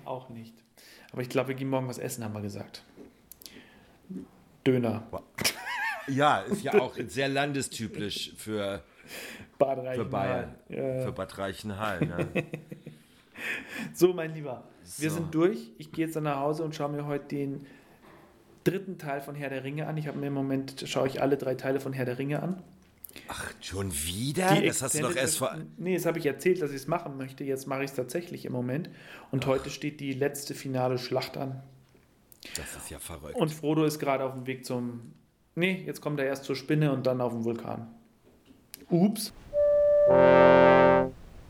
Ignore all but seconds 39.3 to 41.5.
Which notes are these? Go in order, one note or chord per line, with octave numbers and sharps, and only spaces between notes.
D5
F2 C3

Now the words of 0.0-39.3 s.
auch nicht. Aber ich glaube, wir gehen morgen was essen, haben wir gesagt. Döner. Ja, ist ja auch sehr landestypisch für, Bad für Reichenhall. Bayern. Ja. Für Bad Reichenhall. Ne? So, mein Lieber, wir So. sind durch. Ich gehe jetzt dann nach Hause und schaue mir heute den dritten Teil von Herr der Ringe an. Ich habe mir im Moment, schaue ich alle drei Teile von Herr der Ringe an. Ach, schon wieder? Die das hast du doch erst vor. Nee, das habe ich erzählt, dass ich es machen möchte. Jetzt mache ich es tatsächlich im Moment. Und heute steht die letzte finale Schlacht an. Das ist ja verrückt. Und Frodo ist gerade auf dem Weg zum. Nee, jetzt kommt er erst zur Spinne und dann auf den Vulkan. Ups,